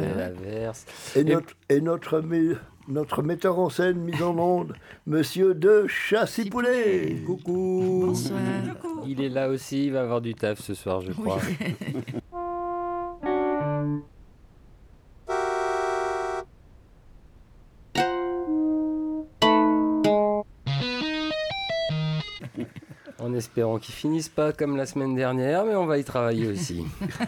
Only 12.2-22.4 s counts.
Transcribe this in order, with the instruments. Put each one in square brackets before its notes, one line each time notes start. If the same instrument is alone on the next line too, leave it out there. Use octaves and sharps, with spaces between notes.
[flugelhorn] F4
[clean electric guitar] C#4 F#4 [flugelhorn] D4
[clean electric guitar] D3
[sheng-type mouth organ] F#4 G4 A#4 E5
[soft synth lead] F4 [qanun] C5 F#5 A#5
[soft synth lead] D#4
[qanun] A3 B4 B5 [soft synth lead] D#4
[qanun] G#3
[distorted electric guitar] C#3
B3
D#4
D#5
G5
E5
D#3
G#4